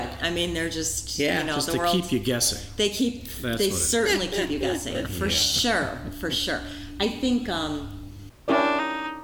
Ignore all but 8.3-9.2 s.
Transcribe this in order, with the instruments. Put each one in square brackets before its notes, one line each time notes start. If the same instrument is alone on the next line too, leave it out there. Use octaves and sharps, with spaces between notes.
[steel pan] C#4 E4 G4 A#4 D5 [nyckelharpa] D4
[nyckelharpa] D#4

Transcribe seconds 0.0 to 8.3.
good. I mean, they're just Yeah. you know Just the to world. keep you guessing. They keep. That's they what it is. certainly keep you guessing for Yeah. sure. For sure. I think. um